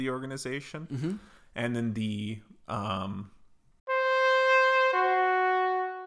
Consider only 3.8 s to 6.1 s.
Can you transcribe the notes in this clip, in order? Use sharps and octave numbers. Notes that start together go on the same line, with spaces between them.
C5
F#4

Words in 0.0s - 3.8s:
the organization, mm-hmm. and then the um,